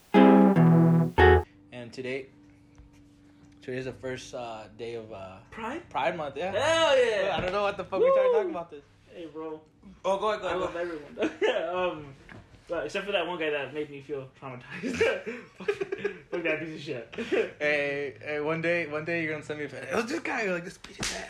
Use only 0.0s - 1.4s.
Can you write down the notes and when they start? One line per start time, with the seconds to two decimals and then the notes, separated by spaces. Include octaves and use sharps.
0.14 G3 C4 E4 G#4
0.56 E2 B2 E3
1.18 E2 F#4 G#4 A4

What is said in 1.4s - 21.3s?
and today, today's the first uh, day of uh, Pride. Pride Month. Yeah. Hell yeah! I don't know what the fuck we started talking about this. Hey, bro. Oh, go ahead, I love everyone. um, but except for that one guy that made me feel traumatized. fuck, fuck that piece of shit. Hey, hey, one day, one day you're gonna send me. A, it was this guy. You're like this piece of ass.